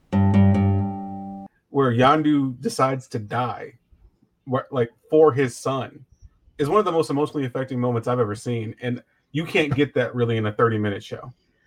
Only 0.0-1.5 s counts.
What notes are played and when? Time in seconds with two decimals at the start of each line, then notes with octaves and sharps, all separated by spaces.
0.13 G2
0.34 G2 G3
0.54 G2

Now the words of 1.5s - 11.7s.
where Yondu decides to die, where, like for his son, is one of the most emotionally affecting moments I've ever seen, and you can't get that really in a thirty minute show.